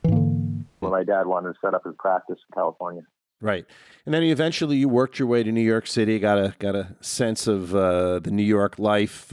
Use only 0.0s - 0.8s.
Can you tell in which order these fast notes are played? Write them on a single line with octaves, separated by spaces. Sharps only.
E3 G#2 A#3 D3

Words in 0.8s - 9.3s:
when my dad wanted to set up his practice in California. Right, and then eventually you worked your way to New York City. Got a got a sense of uh, the New York life.